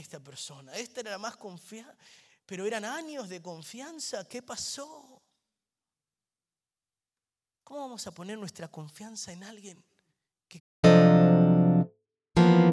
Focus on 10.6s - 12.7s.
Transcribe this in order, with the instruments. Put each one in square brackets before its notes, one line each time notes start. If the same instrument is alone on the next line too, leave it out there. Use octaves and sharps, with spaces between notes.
[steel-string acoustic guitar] C3 F3 F#3 D4 A4 D#5
E3 F3 A#3 B3